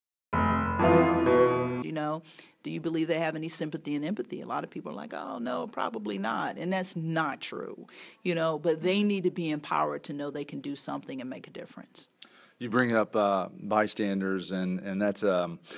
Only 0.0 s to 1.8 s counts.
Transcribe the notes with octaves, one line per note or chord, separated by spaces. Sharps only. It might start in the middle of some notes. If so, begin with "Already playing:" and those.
F1
F2 E3 B3 F4
B2